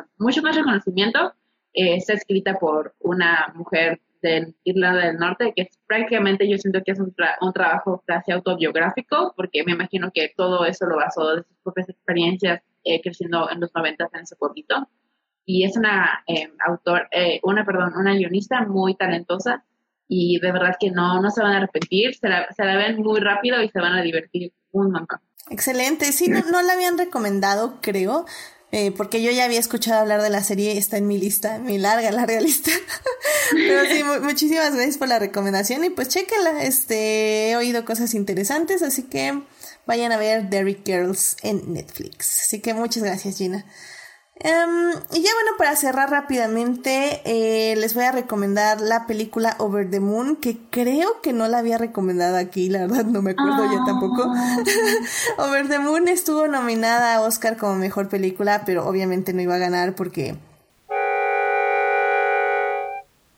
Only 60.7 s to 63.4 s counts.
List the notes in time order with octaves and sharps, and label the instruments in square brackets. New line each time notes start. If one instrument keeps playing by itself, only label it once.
[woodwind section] G#4 A#4 B4 C#5 F#5 G5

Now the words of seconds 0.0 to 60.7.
mucho más reconocimiento. está escrita por una mujer de Irlanda del Norte, que es prácticamente yo siento que es un, tra un, trabajo casi autobiográfico, porque me imagino que todo eso lo basó de sus propias experiencias eh, creciendo en los 90 en ese pueblito. Y es una eh, autor, eh, una, perdón, una guionista muy talentosa y de verdad que no, no se van a arrepentir, se la, se la ven muy rápido y se van a divertir un montón. Excelente, sí, no, no la habían recomendado, creo, eh, porque yo ya había escuchado hablar de la serie, está en mi lista, mi larga, larga lista. Pero sí, mu muchísimas gracias por la recomendación y pues chéquenla, este, he oído cosas interesantes, así que vayan a ver Derrick Girls en Netflix. Así que muchas gracias, Gina. Em, y ya bueno, para cerrar rápidamente, eh, les voy a recomendar la película Over the Moon, que creo que no la había recomendado aquí, la verdad no me acuerdo ya tampoco. Over the Moon estuvo nominada a Oscar como mejor película, pero obviamente no iba a ganar porque